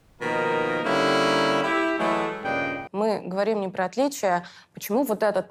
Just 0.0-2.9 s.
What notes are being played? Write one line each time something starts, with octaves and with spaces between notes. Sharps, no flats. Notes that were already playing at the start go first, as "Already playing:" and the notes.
B2 D#3 F3 A#3 D#4 A#4
D3 G3 A#3 C#4 D#4 E4
E4 G4
E3 F#3 G#3 A3
G2 A#2 C#3 D4 D#5 G5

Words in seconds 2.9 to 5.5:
мы говорим не про отличия, почему вот этот